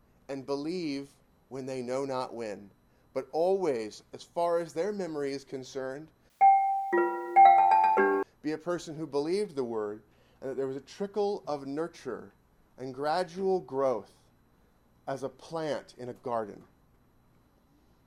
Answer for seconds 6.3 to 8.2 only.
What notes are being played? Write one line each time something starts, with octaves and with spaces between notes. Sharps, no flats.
G5
F4 B4
G5
F5
A5
A5
A5
D4 G4 B4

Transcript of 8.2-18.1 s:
be a person who believed the word and that there was a trickle of nurture and gradual growth as a plant in a garden.